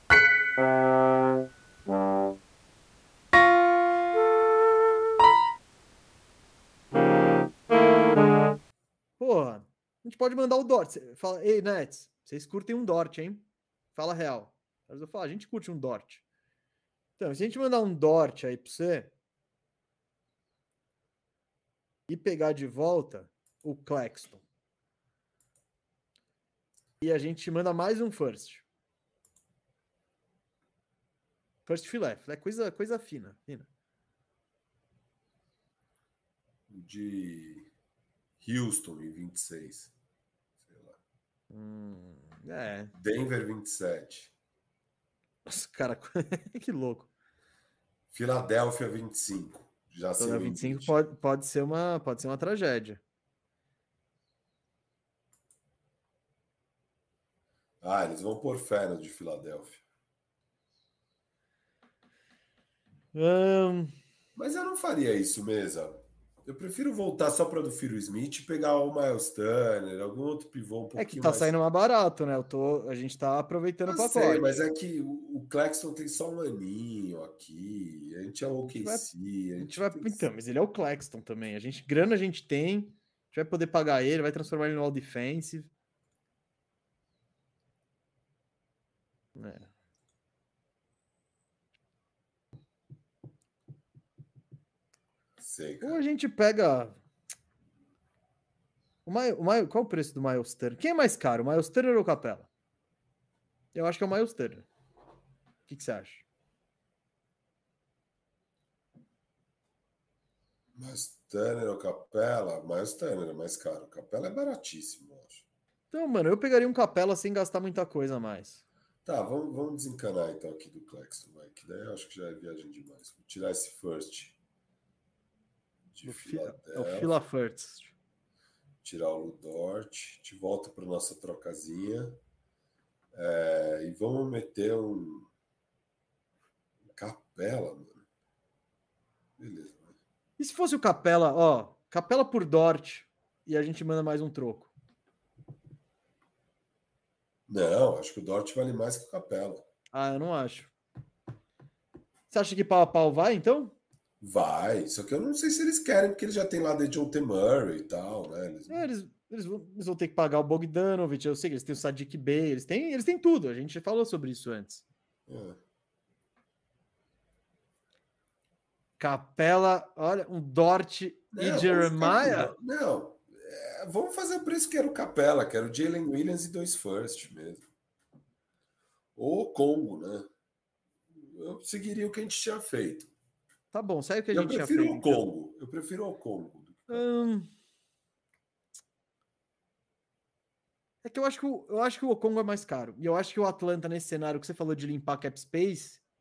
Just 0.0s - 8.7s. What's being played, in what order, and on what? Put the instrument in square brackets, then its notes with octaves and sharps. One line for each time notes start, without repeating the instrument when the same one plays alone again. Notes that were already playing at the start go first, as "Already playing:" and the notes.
[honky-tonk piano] F#6 B6 C#7
[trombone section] C3
G2 G3
[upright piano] F4 C#6 A#6
[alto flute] A4
[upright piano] A#5 B5
[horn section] C#3 F3 A#3 D#4 G4
D#3 A3 A#3 D#4 E4
D3 G#3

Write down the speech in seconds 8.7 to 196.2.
Porra, a gente pode mandar o Dort. Fala, ei, Nets, vocês curtem um Dort, hein? Fala real. Eu falo, a gente curte um Dort. Então, se a gente mandar um Dort aí para você e pegar de volta o Claxton e a gente manda mais um first. First filé, filé coisa, coisa fina, fina. De Houston em 26. Sei lá. Hum, é. Denver 27. Nossa, cara, que louco. Filadélfia 25. Já Filadélfia 25 pode, pode, ser uma, pode ser uma tragédia. Ah, eles vão por fé no de Filadélfia. Um... Mas eu não faria isso mesmo. Eu prefiro voltar só para do Firo Smith e pegar o Miles Turner, algum outro pivô um pouquinho É que tá mais... saindo mais barato, né? Eu tô, a gente tá aproveitando o pacote. Sei, mas é que o, o Claxton tem só um aninho aqui. A gente é o OKC. A gente, a gente vai... Tem... Então, mas ele é o Claxton também. A gente, grana a gente tem, a gente vai poder pagar ele, vai transformar ele no All Defensive. É. Sei, Ou a gente pega. O Maio, o Maio, qual o preço do Miles Turner? Quem é mais caro, o Miles Turner ou o Capela? Eu acho que é o Miles Turner. O que, que você acha? Miles Turner ou Capela? Miles Turner é mais caro. Capela é baratíssimo, eu acho. Então, mano, eu pegaria um Capela sem gastar muita coisa a mais. Tá, vamos, vamos desencanar então aqui do Clexton, vai, que daí eu acho que já é viagem demais. Vou tirar esse first de Filadélfia. É o Fila First. Tirar o Ludort. De volta para nossa trocazinha. É, e vamos meter um. Capela, mano. Beleza. Mano. E se fosse o Capela, ó, Capela por Dort e a gente manda mais um troco? Não, acho que o Dort vale mais que o Capela. Ah, eu não acho. Você acha que pau a pau vai, então? Vai, só que eu não sei se eles querem, porque eles já tem lá de John T. Murray e tal, né? Eles... É, eles, eles, vão, eles, vão, ter que pagar o Bogdanovich, eu sei que eles têm o Sadiq Bey, eles têm, eles têm tudo, a gente falou sobre isso antes. É. Capela, olha, um Dort não, e Jeremiah. Não, é, vamos fazer por isso que era o Capela, que era o Jalen Williams e dois first mesmo. Ou Congo, né? Eu seguiria o que a gente tinha feito. Tá bom, sabe o que a gente? Eu prefiro o então? Congo. Eu prefiro o Congo. Hum... É que eu acho que, o, eu acho que o Congo é mais caro. E eu acho que o Atlanta, nesse cenário que você falou de limpar cap space.